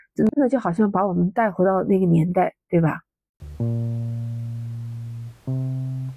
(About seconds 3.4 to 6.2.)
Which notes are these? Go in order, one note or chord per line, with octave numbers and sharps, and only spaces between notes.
D2
A#2
C3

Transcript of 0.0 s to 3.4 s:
真的就好像把我们带回到那个年代，对吧？